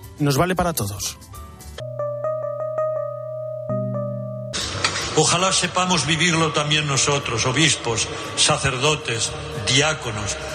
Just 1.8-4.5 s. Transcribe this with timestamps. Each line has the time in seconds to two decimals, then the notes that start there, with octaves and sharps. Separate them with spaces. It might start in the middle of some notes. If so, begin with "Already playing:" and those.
Already playing: B2 D5 D#5
1.99 D5
2.24 D#5
2.43 D5
2.60 D#5
2.78 D#5
2.96 D5
3.69 B2 G3 D#5
3.94 D5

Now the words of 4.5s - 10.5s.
Ojalá sepamos vivirlo también nosotros, obispos, sacerdotes, diáconos,